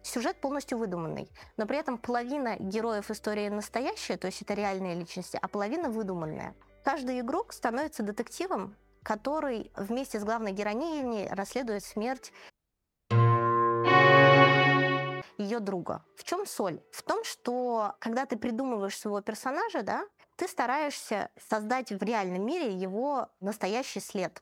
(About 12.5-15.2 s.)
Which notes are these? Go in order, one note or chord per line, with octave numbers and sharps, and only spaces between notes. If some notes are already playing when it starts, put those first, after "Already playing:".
A#2
C#3 C#4 F#4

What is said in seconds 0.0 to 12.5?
Сюжет полностью выдуманный, но при этом половина героев истории настоящая, то есть это реальные личности, а половина выдуманная. Каждый игрок становится детективом который вместе с главной героиней расследует смерть